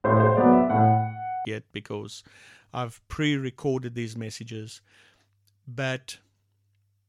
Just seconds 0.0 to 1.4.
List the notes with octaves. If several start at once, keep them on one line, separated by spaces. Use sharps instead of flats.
A2 C5
C5
F#3 B3 D5
E5
A2 F#5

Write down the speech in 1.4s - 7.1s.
yet because i've pre-recorded these messages but